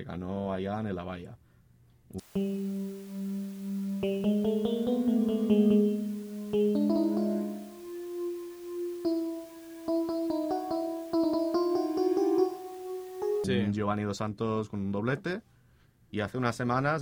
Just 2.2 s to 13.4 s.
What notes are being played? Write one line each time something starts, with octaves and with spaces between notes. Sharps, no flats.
G3
G3
G#3
A3
A#3
B3
A3
A3
G#3
G#3
G#3
D4
E4
D#4
F4
E4
E4
E4
D#4
F#4
E4
E4
D#4
E4
F4
F#4
F#4
G4
F#4
G#4